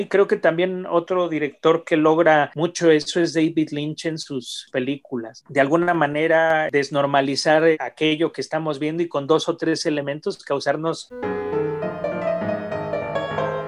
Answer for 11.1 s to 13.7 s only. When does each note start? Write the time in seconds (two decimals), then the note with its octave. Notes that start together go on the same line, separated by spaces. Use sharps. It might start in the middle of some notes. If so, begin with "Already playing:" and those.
Already playing: B3
11.22 F#2 G#4
11.52 D#3 A4
11.82 F3 D#5
12.04 D5
12.12 F3
12.22 E5
12.27 D#5
12.41 G#2
12.48 D#5
12.71 G#1 D#5
12.93 D5
13.01 G#1
13.15 C#5
13.30 G#1
13.38 C5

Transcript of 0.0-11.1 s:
Y creo que también otro director que logra mucho eso es David Lynch en sus películas. De alguna manera desnormalizar aquello que estamos viendo y con dos o tres elementos causarnos